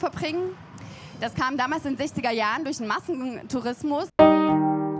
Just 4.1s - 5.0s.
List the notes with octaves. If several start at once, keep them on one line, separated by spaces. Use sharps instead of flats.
G3 D#4 D#5
D#3